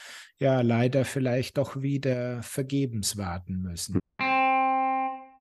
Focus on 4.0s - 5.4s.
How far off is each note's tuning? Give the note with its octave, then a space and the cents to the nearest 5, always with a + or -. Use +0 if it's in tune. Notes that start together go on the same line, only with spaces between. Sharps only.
C4 +15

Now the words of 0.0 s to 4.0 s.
ja leider vielleicht doch wieder vergebens warten müssen.